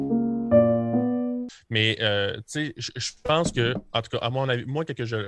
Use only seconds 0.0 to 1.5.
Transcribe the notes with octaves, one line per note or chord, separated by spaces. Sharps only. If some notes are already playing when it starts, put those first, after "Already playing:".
Already playing: C#2
A#3
A#2 D5
B3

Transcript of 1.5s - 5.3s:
Mais euh, je pense que, en tout cas, à mon avis, moi, je,